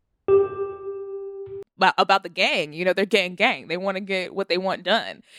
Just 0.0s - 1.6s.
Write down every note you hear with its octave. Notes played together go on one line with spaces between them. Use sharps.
G4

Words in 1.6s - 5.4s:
about, about the gang, you know, they're gang gang. They want to get what they want done.